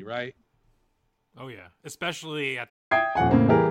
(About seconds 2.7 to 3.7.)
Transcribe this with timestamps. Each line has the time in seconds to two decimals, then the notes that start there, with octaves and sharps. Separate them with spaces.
2.91 E5 G5 D#6 G#6 C7
3.15 D#1 F3 F#5 G#5
3.30 A2 C#3 A#3 C4
3.48 E3 G3 G4 G#4 A#4